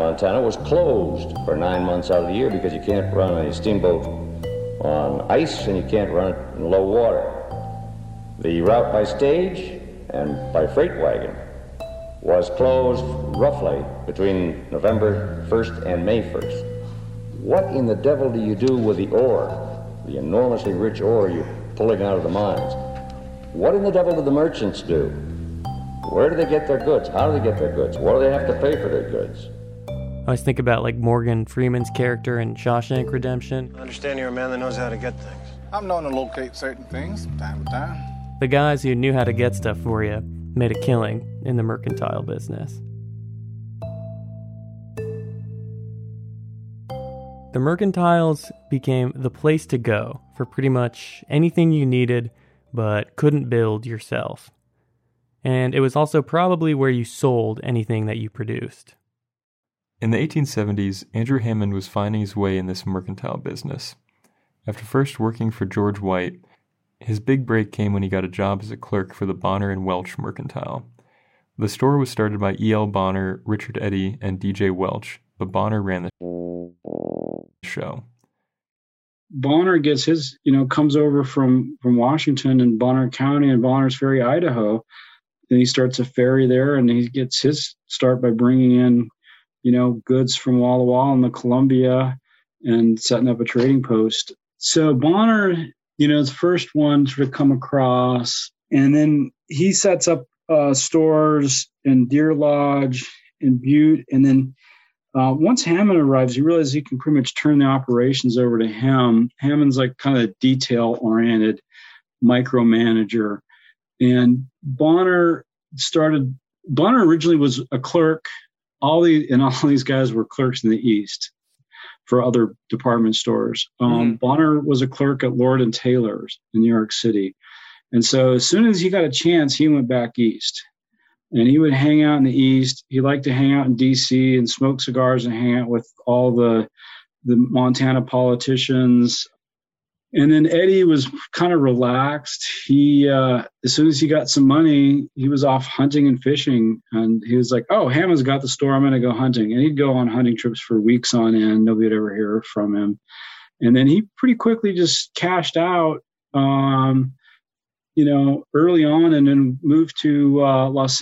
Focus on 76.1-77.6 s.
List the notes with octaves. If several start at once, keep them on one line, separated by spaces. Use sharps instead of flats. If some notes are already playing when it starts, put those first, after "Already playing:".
F2
E1